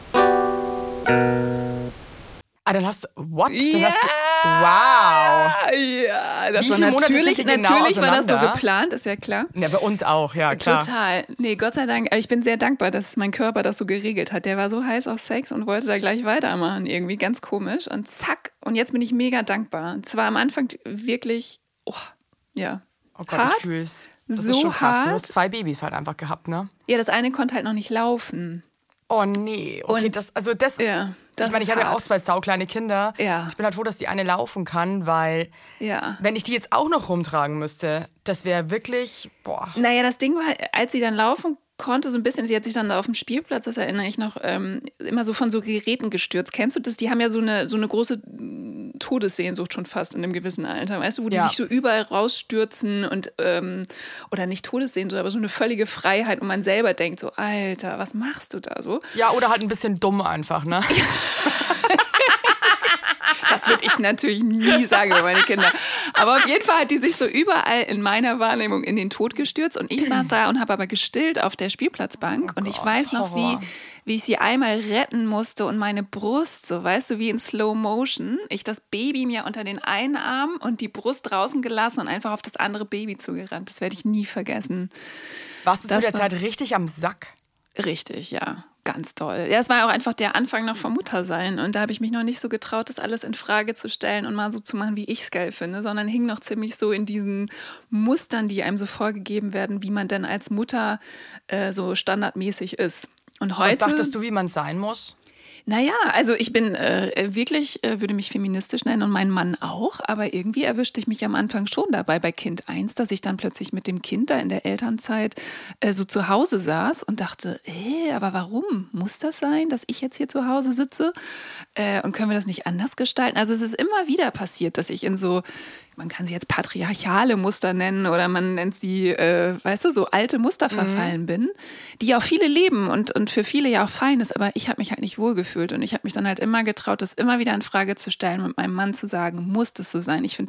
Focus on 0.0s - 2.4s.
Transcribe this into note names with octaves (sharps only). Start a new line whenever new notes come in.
B3 F#4 G4 D5
B2 A#4 F#5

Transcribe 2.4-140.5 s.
Ah, dann hast du, what? Dann Ja. hast du, wow. Ja, das Wie war natürlich, genau natürlich war das so geplant, ist ja klar. Ja, bei uns auch, ja, klar. Total. Nee, Gott sei Dank. Ich bin sehr dankbar, dass mein Körper das so geregelt hat. Der war so heiß auf Sex und wollte da gleich weitermachen. Irgendwie ganz komisch. Und zack. Und jetzt bin ich mega dankbar. Und zwar am Anfang wirklich, oh, ja. Oh Gott, hart. ich fühl's. Das So ist schon krass. Du hart. hast zwei Babys halt einfach gehabt, ne? Ja, das eine konnte halt noch nicht laufen. Oh nee, okay, Und- das, also das, Ja, das ich meine, ich habe ja auch zwei saukleine Kinder. Ja. Ich bin halt froh, dass die eine laufen kann, weil Ja. wenn ich die jetzt auch noch rumtragen müsste, das wäre wirklich, boah. Naja, das Ding war, als sie dann laufen konnte, so ein bisschen, sie hat sich dann auf dem Spielplatz, das erinnere ich noch, ähm, immer so von so Geräten gestürzt. Kennst du das? Die haben ja so eine, so eine große Todessehnsucht schon fast in einem gewissen Alter, weißt du, wo die Ja. sich so überall rausstürzen und, ähm, oder nicht Todessehnsucht, aber so eine völlige Freiheit und man selber denkt so, Alter, was machst du da so? Ja, oder halt ein bisschen dumm einfach, ne? Das würde ich natürlich nie sagen über meine Kinder. Aber auf jeden Fall hat die sich so überall in meiner Wahrnehmung in den Tod gestürzt. Und ich saß da und habe aber gestillt auf der Spielplatzbank. und ich weiß noch, wie, Horror. wie ich sie einmal retten musste und meine Brust, so weißt du, wie in Slow Motion, ich das Baby mir unter den einen Arm und die Brust draußen gelassen und einfach auf das andere Baby zugerannt. Das werde ich nie vergessen. Warst du zu der war- Zeit richtig am Sack? Richtig, ja. Ganz toll. Ja, es war auch einfach der Anfang noch vom Muttersein. Und da habe ich mich noch nicht so getraut, das alles in Frage zu stellen und mal so zu machen, wie ich es geil finde, sondern hing noch ziemlich so in diesen Mustern, die einem so vorgegeben werden, wie man denn als Mutter äh, so standardmäßig ist. Und heute. Was dachtest du, wie man sein muss? Naja, also ich bin äh, wirklich, äh, würde mich feministisch nennen und mein Mann auch, aber irgendwie erwischte ich mich am Anfang schon dabei bei Kind 1, dass ich dann plötzlich mit dem Kind da in der Elternzeit äh, so zu Hause saß und dachte, äh, aber warum muss das sein, dass ich jetzt hier zu Hause sitze? Äh, und können wir das nicht anders gestalten? Also es ist immer wieder passiert, dass ich in so man kann sie jetzt patriarchale Muster nennen oder man nennt sie, äh, weißt du, so alte Muster verfallen bin, die auch viele leben und, und für viele ja auch fein ist, aber ich habe mich halt nicht wohlgefühlt und ich habe mich dann halt immer getraut, das immer wieder in Frage zu stellen, mit meinem Mann zu sagen, muss das so sein, ich finde